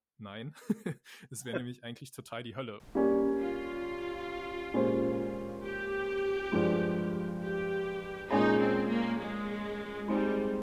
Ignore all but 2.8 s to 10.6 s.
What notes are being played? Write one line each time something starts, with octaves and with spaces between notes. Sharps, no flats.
G3 A#3 C#4 G4
F4
A#2 G#3 C#4 G4 C5
G4
G2 F3 G#3
G4
A#2 G#3 C#4 D#4 G#4 C#5
C4
A#3
G#3
G3 G#3 C4 D#4 G#4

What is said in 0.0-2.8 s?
nein. Es wäre nämlich eigentlich total die Hölle.